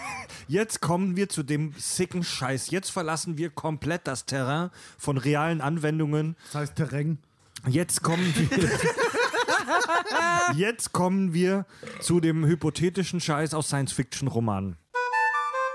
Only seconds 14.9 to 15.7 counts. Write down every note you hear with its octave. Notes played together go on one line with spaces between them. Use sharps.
B4
A5
D6
C5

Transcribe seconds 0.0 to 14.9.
jetzt kommen wir zu dem sicken Scheiß. Jetzt verlassen wir komplett das Terrain von realen Anwendungen. Das heißt Terrain. Jetzt kommen wir. jetzt kommen wir zu dem hypothetischen Scheiß aus Science-Fiction-Romanen.